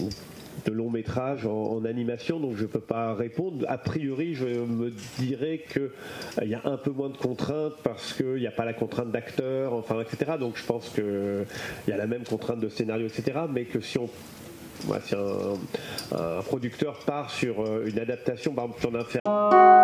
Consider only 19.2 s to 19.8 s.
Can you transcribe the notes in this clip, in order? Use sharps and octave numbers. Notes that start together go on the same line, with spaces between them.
G#3
F#4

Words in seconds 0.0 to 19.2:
de long métrage en, animation, donc je peux pas répondre. A priori, je me dirais que euh, y a un peu moins de contraintes parce qu'il n'y a pas la contrainte d'acteur, enfin, etc. Donc je pense que il y a la même contrainte de scénario, etc. Mais que si on moi, si un, un producteur part sur euh, une adaptation, par exemple, on a fait